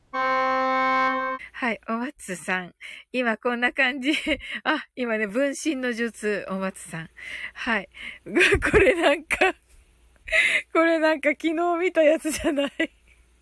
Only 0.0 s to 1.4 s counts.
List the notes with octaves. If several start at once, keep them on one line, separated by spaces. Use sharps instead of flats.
C4 C#6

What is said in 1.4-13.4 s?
はい、お松さん。今こんな感じ。あ、今ね、分身の術、お松さん。はい。これなんかこれなんか昨日見たやつじゃない